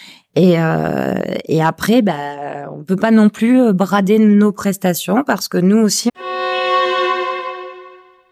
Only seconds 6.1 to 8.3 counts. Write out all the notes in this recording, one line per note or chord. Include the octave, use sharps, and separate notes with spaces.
F#4 C5